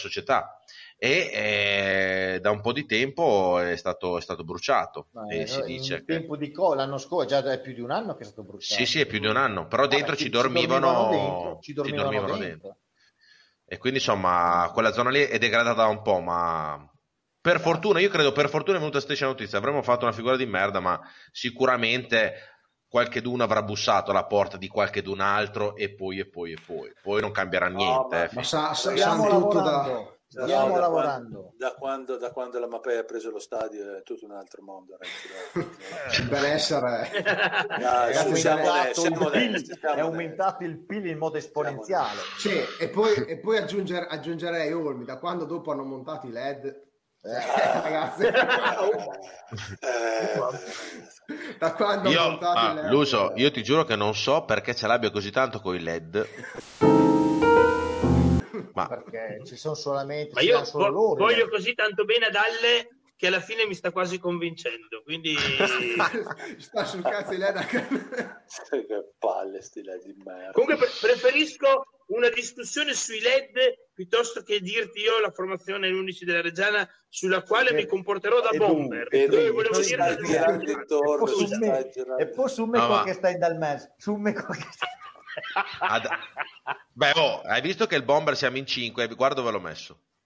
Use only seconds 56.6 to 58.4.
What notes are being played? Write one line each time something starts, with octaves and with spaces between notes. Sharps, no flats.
C#3 E3 G#3 C4 D#4 A4
A#4
B4
E2 C3 F3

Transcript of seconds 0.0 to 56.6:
società e eh, da un po' di tempo è stato, è stato bruciato. E si dice che... tempo di co- l'anno scorso, già è più di un anno che è stato bruciato. Sì, sì, è più di un anno, però dentro Vabbè, ci, dormivano, ci, dentro, ci dormivano, ci dormivano dentro. dentro. E quindi insomma quella zona lì è degradata un po', ma per fortuna, io credo per fortuna è venuta stessa notizia, avremmo fatto una figura di merda, ma sicuramente qualche d'uno avrà bussato alla porta di qualche d'un altro e poi e poi e poi. Poi non cambierà niente. No, ma, eh, ma sa, sa, sa tutto da Stiamo da lavorando. Quando, da, quando, da quando la Mapei ha preso lo stadio è tutto un altro mondo. il benessere no, è, aumentato siamo PIL, è aumentato il PIL in modo esponenziale. Sì, e poi, e poi aggiunger, aggiungerei Olmi, da quando dopo hanno montato i LED eh, ragazzi, da quando io, ah, l'uso, io ti giuro che non so perché ce l'abbia così tanto con i LED,